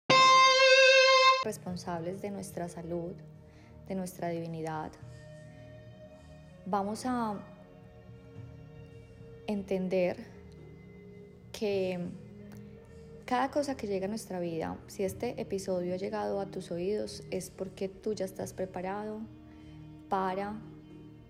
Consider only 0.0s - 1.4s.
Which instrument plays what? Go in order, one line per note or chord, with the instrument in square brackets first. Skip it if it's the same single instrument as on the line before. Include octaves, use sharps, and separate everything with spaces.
[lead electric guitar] C5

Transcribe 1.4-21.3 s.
responsables de nuestra salud, de nuestra divinidad, vamos a entender que cada cosa que llega a nuestra vida, si este episodio ha llegado a tus oídos, es porque tú ya estás preparado para